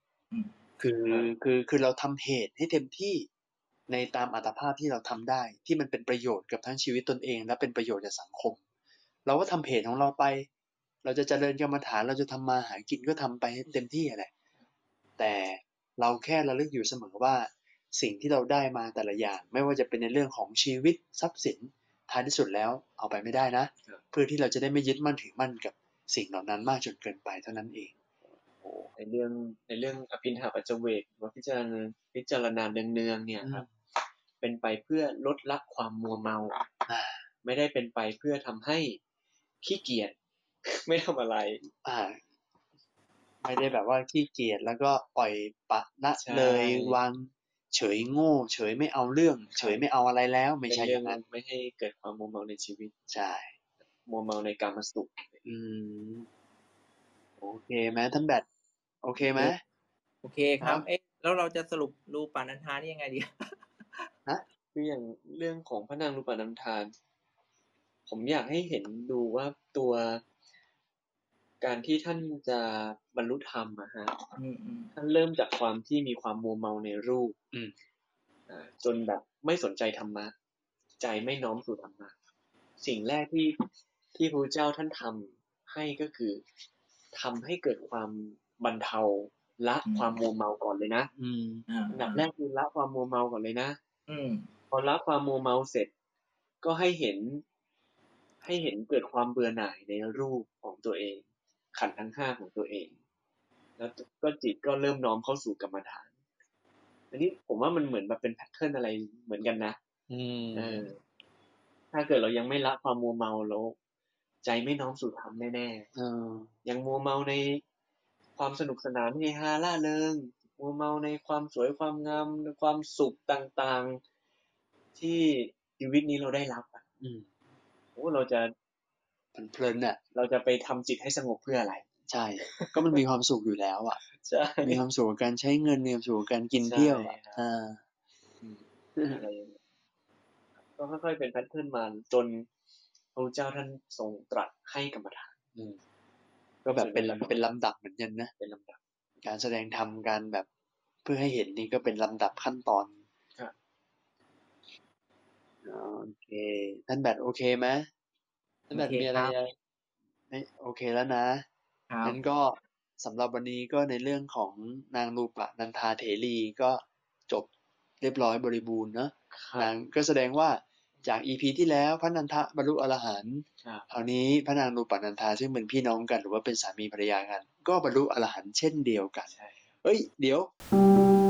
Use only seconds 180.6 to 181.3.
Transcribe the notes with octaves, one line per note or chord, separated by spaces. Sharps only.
G3
G3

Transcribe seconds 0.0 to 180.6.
อืมคือคือคือเราทำเหตุให้เต็มที่ในตามอัตภาพที่เราทำได้ ที่มันเป็นประโยชน์กับทั้งชีวิตตนเอง และเป็นประโยชน์กับสังคมเราก็ทำเหตุของเราไปเราจะเจริญกรรมฐานเราจะทำมาหากินก็ทำไปให้เต็มที่แหละแต่เราแค่ระลึกอยู่เสมอว่าสิ่งที่เราได้มาแต่ละอย่าง ไม่ว่าจะเป็นในเรื่องของชีวิตทรัพย์สินท้ายที่สุดแล้วเอาไปไม่ได้นะครับเพื่อที่เราจะได้ไม่ยึดมั่นถือมั่นกับสิ่งเหล่านั้นมากจนเกินไปเท่านั้นเองในเรื่องในเรื่องอภินหาปัจจเวกหรือว่าพิจารณาพิจารณาเนืองๆเนี่ยครับเป็นไปเพื่อลดละความมัวเมาอ่าไม่ได้เป็นไปเพื่อทำให้ขี้เกียจไม่ทำอะไรอ่าไม่ได้แบบว่าขี้เกียจแล้วก็ปล่อยปะละใช่เลยวางเฉยโง่ เฉยไม่เอาเรื่อง เฉยไม่เอาอะไรแล้ว ไม่เป็นใช่อเรื่อย่างนั้น ไม่ให้เกิดความมัวเมาในชีวิตใช่มัวเมาในการมาสุขอืมโอเคไหมท่านแบทโอเคไหมโอเคครับ เอ๊ะแล้วเราจะสรุปรูปานันทานี่ยังไงดีคืออย่างเรื่องของพระนางรูปานำทานผมอยากให้เห็นดูว่าตัวการที่ท่านจะบรรลุธรรมอะฮะอืมอืมท่านเริ่มจากความที่มีความมัวเมาในรูปอืมอ่าจนแบบไม่สนใจธรรมะใจไม่น้อมสู่ธรรมะสิ่งแรกที่ที่พระเจ้าท่านทำให้ก็คือทำให้เกิดความบรรเทาละความมัวเมาก่อนเลยนะอืมอ่าอันดับแรกคือละความมัวเมาก่อนเลยนะอืมพอละความมัวเมาเสร็จก็ให้เห็นให้เห็นเกิดความเบื่อหน่ายในรูปของตัวเองขันธ์ทั้งห้าของตัวเองแล้วก็จิตก็เริ่มน้อมเข้าสู่กรรมฐานอันนี้ผมว่ามันเหมือนแบบเป็นแพทเทิร์นอะไรเหมือนกันนะอืมเออถ้าเกิดเรายังไม่ละความมัวเมาแล้วใจไม่น้อมสู่ธรรมแน่เออๆยังมัวเมาในความสนุกสนานเฮฮาล่าเริงมัวเมาในความสวยความงามในความสุขต่างๆ ที่ชีวิตนี้เราได้รับอะอืมโอ้เราจะมันเพลินอะเราจะไปทำจิตให้สงบเพื่ออะไรใช่ก็มันมีความสุขอยู่แล้ว อะใช่มีความสุขกับการใช้เงินมีความสุขกับการกินเที่ยวอะใช่ครับอ่าอะไรอย่างเงี้ยก็ค่อยๆเป็นแพทเทิร์นมาจนพระพุทธเจ้าท่านทรงตรัสให้กรรมฐานอืมก็แบบเป็นเป็นลำดับเหมือนกันนะเป็นลำดับการแสดงธรรมการแบบเพื่อให้เห็นนี่ก็เป็นลำดับขั้นตอนครับโอเคท่านแบทโอเคไหมท่านแบทโอเคมีอะไรครับไม่โอเคแล้วนะครับงั้นก็สำหรับวันนี้ก็ในเรื่องของนางรูปะนันทาเถรีก็จบเรียบร้อยบริบูรณ์เนอะนางก็แสดงว่าจากอีพีที่แล้วพระนันทะบรรลุอรหันต์ครับคราวนี้พระนางรูปะนันทาซึ่งเป็นพี่น้องกัน หรือว่าเป็นสามีภรรยากัน ก็บรรลุอรหันต์เช่นเดียวกันใช่เอ้ย เดี๋ยว